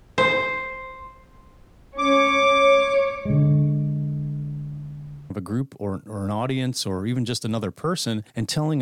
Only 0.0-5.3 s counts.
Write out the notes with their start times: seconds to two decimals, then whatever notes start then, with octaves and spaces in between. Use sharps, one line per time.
0.18 C5
1.98 C#4 C#5 D6
2.55 C#5
3.25 D3 G#3